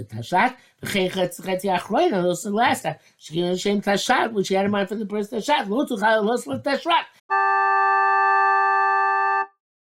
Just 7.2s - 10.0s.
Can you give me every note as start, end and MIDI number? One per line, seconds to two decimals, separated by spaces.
7.30 9.41 67
7.30 9.41 81